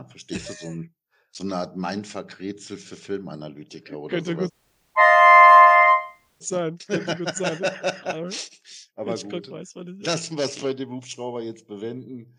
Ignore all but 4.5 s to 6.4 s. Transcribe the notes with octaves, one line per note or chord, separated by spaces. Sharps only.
D#5 F5 A5 C6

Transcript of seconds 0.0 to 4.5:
Verstehst du? So, ein, so eine Art Mindfuck-Rätsel für Filmanalytiker oder Könnte sowas.